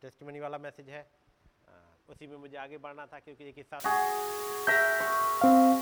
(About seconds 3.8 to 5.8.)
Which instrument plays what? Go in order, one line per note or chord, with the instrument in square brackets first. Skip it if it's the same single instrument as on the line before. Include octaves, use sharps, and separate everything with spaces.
[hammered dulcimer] F#4 G#4
[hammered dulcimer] A#4 E5 A#5 [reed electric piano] G6
[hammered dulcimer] C#6
[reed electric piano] C4 F5